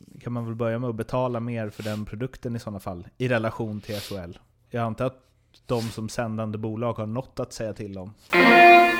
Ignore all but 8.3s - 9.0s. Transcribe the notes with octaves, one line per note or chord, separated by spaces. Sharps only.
F3
C4
A#3
F4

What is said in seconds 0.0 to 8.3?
kan man väl börja med att betala mer för den produkten i sådana fall, i relation till SHL. Jag antar att de som sändande bolag har något att säga till om